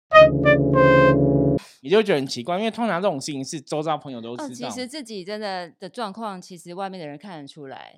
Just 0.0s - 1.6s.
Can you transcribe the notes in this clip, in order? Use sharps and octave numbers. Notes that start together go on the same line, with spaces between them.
D2 C#3 E3 D#5
D5
C5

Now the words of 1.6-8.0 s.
你就觉得很奇怪，因为通常这种事情是周遭朋友都知道。其实自己真的的状况，其实外面的人看得出来。